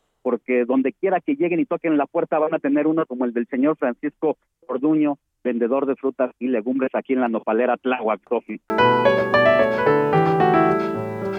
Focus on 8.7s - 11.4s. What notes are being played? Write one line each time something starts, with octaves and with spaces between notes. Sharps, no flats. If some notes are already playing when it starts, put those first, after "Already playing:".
Already playing: G3 A3 E4
B2 B4
G3 C#5
C#5
B2 D5
E5
A3 C#5
B4
D3 A4
E3 G4
G4
A3 F#4
E4
G3
A2
G3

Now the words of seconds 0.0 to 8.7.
porque donde quiera que lleguen y toquen la puerta van a tener uno como el del señor Francisco Orduño, vendedor de frutas y legumbres aquí en la nopalera Tláhuac, Sofi.